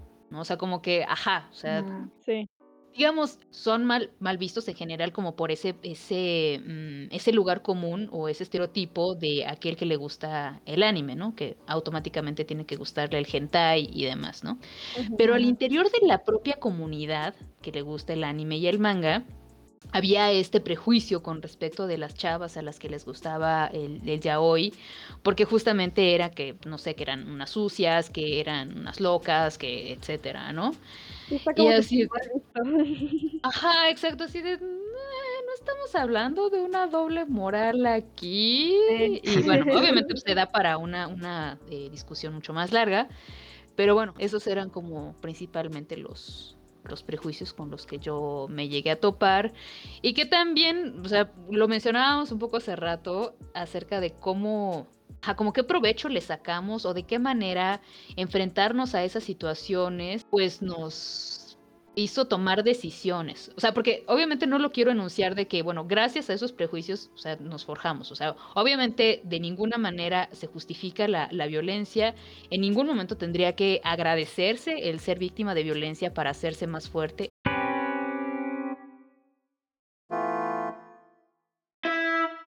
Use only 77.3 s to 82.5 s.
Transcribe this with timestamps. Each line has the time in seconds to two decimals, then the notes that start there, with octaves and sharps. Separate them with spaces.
77.46 C4 C#4 G4 B4
80.11 E3 A3 B3 F4
81.85 E4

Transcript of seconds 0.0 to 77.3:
¿no? O sea, como que, ajá, o sea, Mm. sí. Digamos, son mal, mal vistos en general como por ese, ese, mm, ese lugar común o ese estereotipo de aquel que le gusta el anime, ¿no? Que automáticamente tiene que gustarle el hentai y demás, ¿no? Pero al interior de la propia comunidad que le gusta el anime y el manga, había este prejuicio con respecto de las chavas a las que les gustaba el, el yaoi, porque justamente era que, no sé, que eran unas sucias, que eran unas locas, que etcétera, ¿no? Sí, está como y así-. Ajá, exacto, así de, "Eh, no estamos hablando de una doble moral aquí. Y bueno, obviamente se da para una, una eh, discusión mucho más larga, pero bueno, esos eran como principalmente los, los prejuicios con los que yo me llegué a topar. Y que también, o sea, lo mencionábamos un poco hace rato acerca de cómo, a como qué provecho le sacamos o de qué manera enfrentarnos a esas situaciones, pues nos hizo tomar decisiones. O sea, porque obviamente no lo quiero enunciar de que, bueno, gracias a esos prejuicios, o sea, nos forjamos. O sea, obviamente de ninguna manera se justifica la, la violencia. En ningún momento tendría que agradecerse el ser víctima de violencia para hacerse más fuerte.